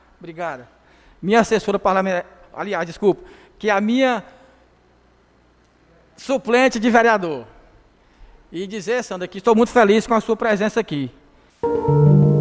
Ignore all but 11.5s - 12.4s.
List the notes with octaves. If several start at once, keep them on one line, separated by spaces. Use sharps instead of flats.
D4 A#4
A4
D3
G3 F4
G#3